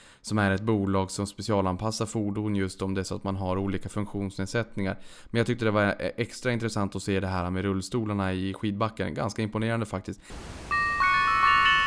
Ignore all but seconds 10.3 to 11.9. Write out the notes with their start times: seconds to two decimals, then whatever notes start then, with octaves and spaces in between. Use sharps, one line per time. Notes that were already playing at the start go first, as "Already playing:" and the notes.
10.71 D6 A#6
11.00 C#6 F#6 C#7
11.14 A6
11.27 E6
11.43 C#6 D6 A6 A#6 F7
11.65 A6 C#7 E7 F#7 G7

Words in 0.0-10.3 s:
som är ett bolag som specialanpassar fordon just om det är så att man har olika funktionsnedsättningar. Men jag tyckte det var extra intressant att se det här med rullstolarna i skidbacken. Ganska imponerande faktiskt.